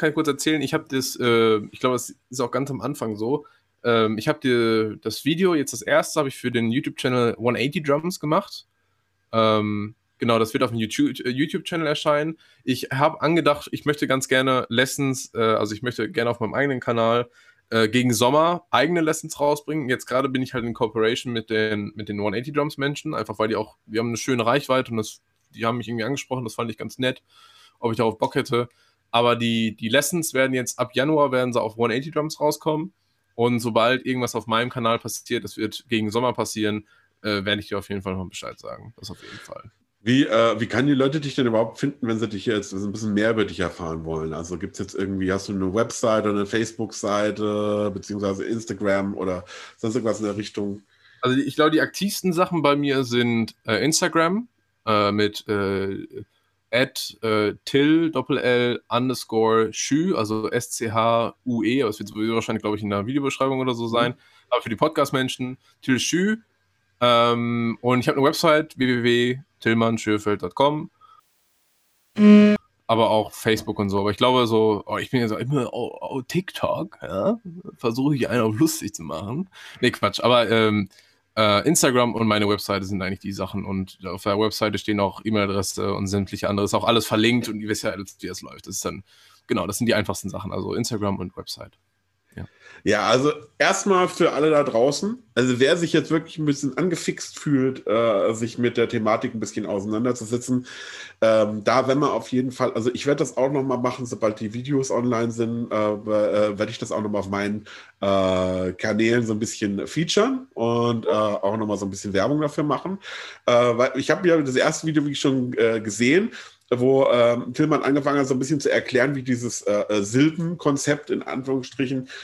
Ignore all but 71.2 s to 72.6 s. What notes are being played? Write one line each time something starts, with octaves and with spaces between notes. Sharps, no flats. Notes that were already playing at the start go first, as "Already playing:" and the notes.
G#3